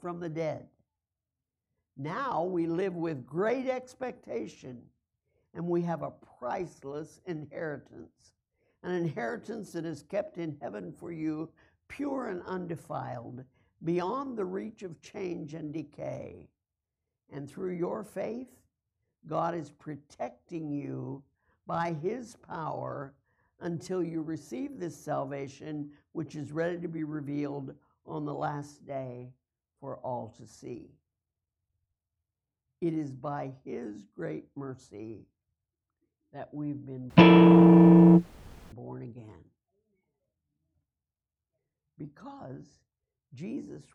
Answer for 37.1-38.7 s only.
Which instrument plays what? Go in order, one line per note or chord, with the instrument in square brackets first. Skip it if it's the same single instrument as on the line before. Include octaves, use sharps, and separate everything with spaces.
[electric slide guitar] F3 E4 A4 A#4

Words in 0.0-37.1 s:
from the dead. Now we live with great expectation, and we have a priceless inheritance, an inheritance that is kept in heaven for you, pure and undefiled, beyond the reach of change and decay. And through your faith, God is protecting you by His power until you receive this salvation, which is ready to be revealed on the last day for all to see. It is by His great mercy that we've been